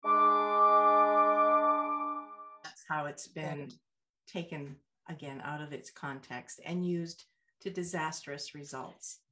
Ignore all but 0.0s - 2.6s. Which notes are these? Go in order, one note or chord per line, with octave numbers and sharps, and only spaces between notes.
G#3 D4 D6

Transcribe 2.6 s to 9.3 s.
that's how it's been Right. taken again out of its context and used to disastrous results.